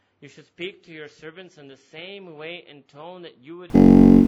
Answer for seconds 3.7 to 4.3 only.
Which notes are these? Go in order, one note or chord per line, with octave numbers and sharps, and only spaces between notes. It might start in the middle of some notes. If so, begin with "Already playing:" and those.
F#1